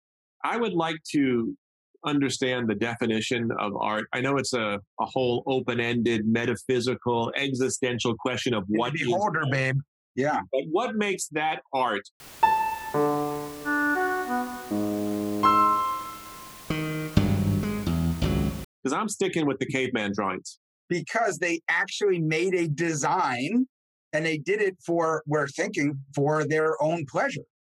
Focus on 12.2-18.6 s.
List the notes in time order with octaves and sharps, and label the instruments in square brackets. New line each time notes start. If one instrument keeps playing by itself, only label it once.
[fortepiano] A5
D3
[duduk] D4
F#4
B3
[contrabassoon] G#2
[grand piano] C6 E6
[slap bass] D#3
G#1 G2 F#3
G#3
E2
G#1 C#2 F#3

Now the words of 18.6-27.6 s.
Because I'm sticking with the caveman drawings. Because they actually made a design and they did it for, we're thinking, for their own pleasure.